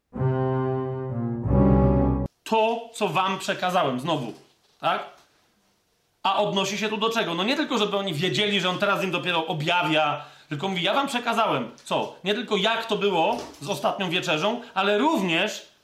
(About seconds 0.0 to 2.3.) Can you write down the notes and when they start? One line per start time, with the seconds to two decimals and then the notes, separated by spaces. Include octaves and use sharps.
0.15 C3
1.11 A#2
1.46 C2 B2 D3 G3 C#4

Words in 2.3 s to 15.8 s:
to, co wam przekazałem. Znowu, tak? A odnosi się tu do czego? No nie tylko, żeby oni wiedzieli, że on teraz im dopiero objawia, tylko mówi, ja wam przekazałem. Co? Nie tylko jak to było z ostatnią wieczerzą, ale również